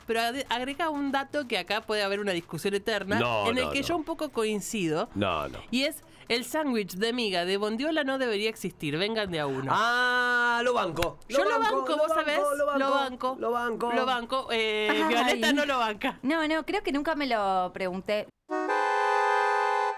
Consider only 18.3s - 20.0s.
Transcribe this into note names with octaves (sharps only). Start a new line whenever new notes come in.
D#4 F#4
G#4 B4 C5 G5 A5